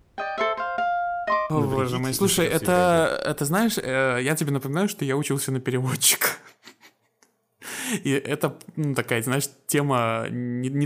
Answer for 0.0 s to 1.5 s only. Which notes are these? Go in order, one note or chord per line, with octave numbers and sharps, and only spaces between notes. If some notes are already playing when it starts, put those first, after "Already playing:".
D5 D#5 G5
A4 C5 E5
C5 F5
F5
D#5 C6 D6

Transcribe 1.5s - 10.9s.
О, боже мой, слушай, это, это знаешь, э, я тебе напоминаю, что я учился на переводчика. И это ну, такая, знаешь, тема не, не